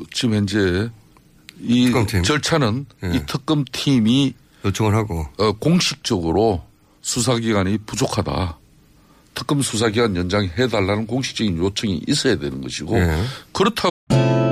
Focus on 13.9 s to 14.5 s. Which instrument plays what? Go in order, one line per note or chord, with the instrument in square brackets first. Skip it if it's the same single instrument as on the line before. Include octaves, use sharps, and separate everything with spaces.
[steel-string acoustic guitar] A2 F3 A3 C#4 E4 [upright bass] C3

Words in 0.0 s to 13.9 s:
지금 현재 이 특검팀. 절차는 예. 이 특검 팀이 요청을 하고 어 공식적으로 수사 기간이 부족하다. 특검 수사 기간 연장해 달라는 공식적인 요청이 있어야 되는 것이고 예. 그렇다